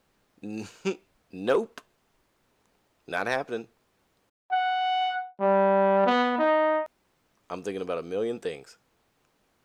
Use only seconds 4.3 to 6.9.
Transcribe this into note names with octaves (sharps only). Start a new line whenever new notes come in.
F#5
G3
B3
D#4